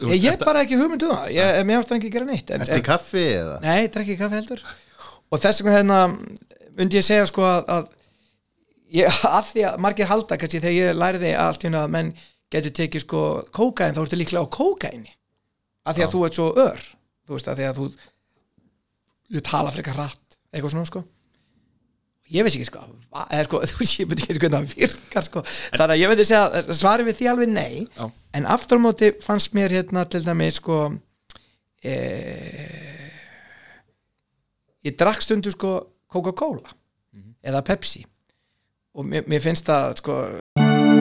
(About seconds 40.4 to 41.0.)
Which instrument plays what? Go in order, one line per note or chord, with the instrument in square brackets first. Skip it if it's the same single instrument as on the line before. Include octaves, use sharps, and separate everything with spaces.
[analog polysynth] D3 A3 D4 F#5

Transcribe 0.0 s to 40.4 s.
ég, ertu- bara ekki hugmyndu það. Ég, það ekki gera neitt en, Ertu í kaffi eða? Nei, ég drekki kaffi heldur og þess vegna hérna myndi ég segja sko að, að ég, að því að margir halda kannski þegar ég læriði allt hérna að menn getur tekið sko kókain þá ertu líklega á kókaini að því að þú ert svo ör þú veist að því að þú þú tala frekar rætt eitthvað svona sko. Ég veist ekki sko, eða, sko þú veist ég myndi ekki sko hvernig það virkar sko. Þannig að ég myndi segja að svarið við því alveg nei Já. en aftur á móti fannst mér hérna til dæmis sko e, ég drakk stundu sko Coca-Cola eða Pepsi. Og mér, mér finnst það sko